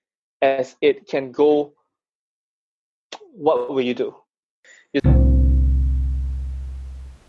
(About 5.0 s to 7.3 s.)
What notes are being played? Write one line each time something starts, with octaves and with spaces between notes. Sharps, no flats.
C2 A2 D3 C4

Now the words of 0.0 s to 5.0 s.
as it can go, what will you do? You